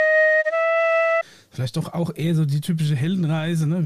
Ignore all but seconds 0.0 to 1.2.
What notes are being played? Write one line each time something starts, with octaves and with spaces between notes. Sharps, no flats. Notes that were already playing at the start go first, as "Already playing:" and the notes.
Already playing: D#5
D#5
E5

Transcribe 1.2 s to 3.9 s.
Vielleicht doch auch eher so die typische Heldenreise, ne?